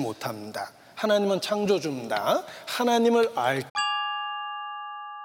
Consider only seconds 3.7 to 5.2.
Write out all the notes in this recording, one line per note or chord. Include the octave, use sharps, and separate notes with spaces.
G#5 D6 G#6 F7